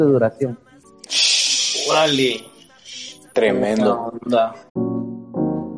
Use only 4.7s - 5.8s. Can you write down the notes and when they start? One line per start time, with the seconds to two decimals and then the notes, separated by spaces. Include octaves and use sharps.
4.75 A#2 F#3 C#4 F#4
5.34 D#2 D#3 F#3 C4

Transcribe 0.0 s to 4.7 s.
de duración. Vale. Tremendo.